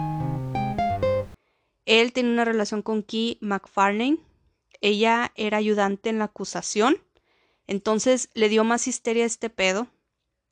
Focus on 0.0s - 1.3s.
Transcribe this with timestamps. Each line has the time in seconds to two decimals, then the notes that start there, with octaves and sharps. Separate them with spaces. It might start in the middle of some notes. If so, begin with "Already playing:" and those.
Already playing: D#3 G#5
0.20 C3
0.55 G#3 G5
0.78 F5
0.90 G2
1.03 C5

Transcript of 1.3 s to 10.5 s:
Él tenía una relación con Key McFarlane. Ella era ayudante en la acusación. Entonces le dio más histeria a este pedo.